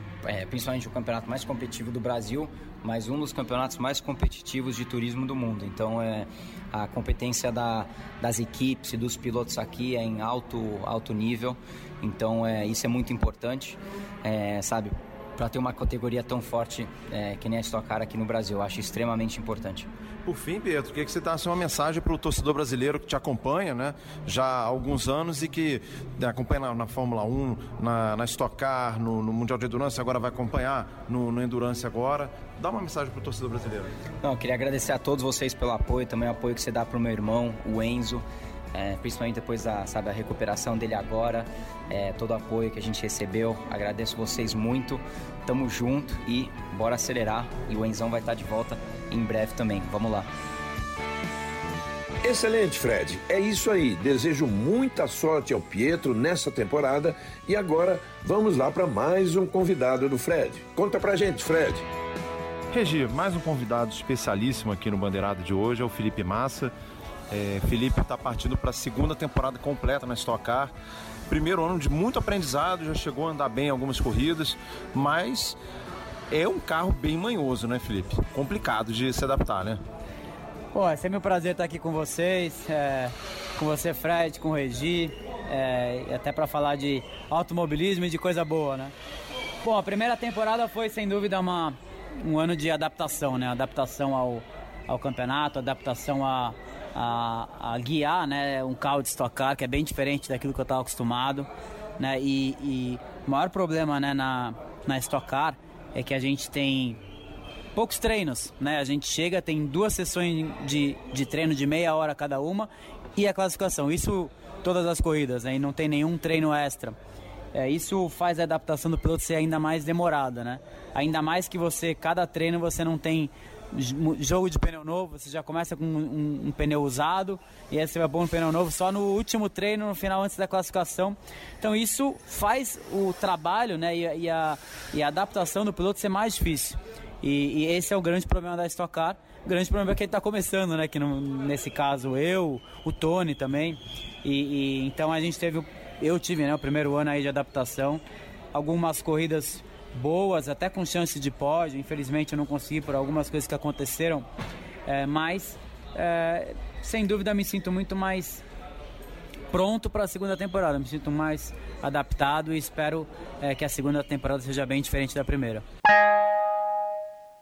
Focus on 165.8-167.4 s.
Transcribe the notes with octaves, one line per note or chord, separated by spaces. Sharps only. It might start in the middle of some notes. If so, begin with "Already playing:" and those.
D#5 G#5